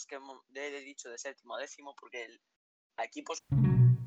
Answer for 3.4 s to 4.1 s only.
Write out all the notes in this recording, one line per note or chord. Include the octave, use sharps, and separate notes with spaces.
C#3
A3
F#3
B2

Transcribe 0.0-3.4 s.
que he dicho de séptimo a décimo, porque el- a equipos